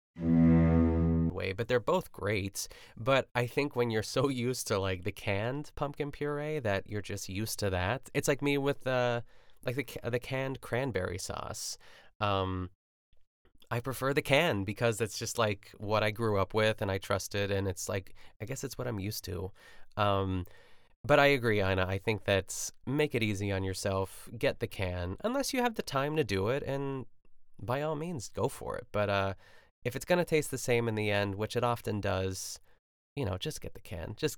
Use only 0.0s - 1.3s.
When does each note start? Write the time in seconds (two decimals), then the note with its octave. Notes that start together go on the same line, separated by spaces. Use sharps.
0.20 E2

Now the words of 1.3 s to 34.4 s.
way but they're both great but i think when you're so used to like the canned pumpkin puree that you're just used to that it's like me with the like the, the canned cranberry sauce um I prefer the can because it's just like what I grew up with and I trusted, and it's like I guess it's what I'm used to. Um, but I agree, Ina. I think that make it easy on yourself. Get the can, unless you have the time to do it, and by all means, go for it. But uh, if it's gonna taste the same in the end, which it often does, you know, just get the can. Just